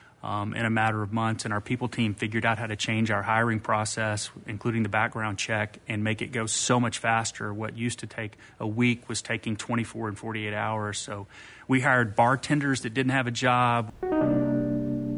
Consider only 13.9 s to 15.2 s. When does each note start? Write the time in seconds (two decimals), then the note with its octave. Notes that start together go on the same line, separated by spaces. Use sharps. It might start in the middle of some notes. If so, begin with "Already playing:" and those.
14.03 F#4
14.12 D#4
14.21 C3 G3 A#3 D4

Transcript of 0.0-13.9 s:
um, in a matter of months. And our people team figured out how to change our hiring process, including the background check, and make it go so much faster. What used to take a week was taking 24 and 48 hours. So we hired bartenders that didn't have a job.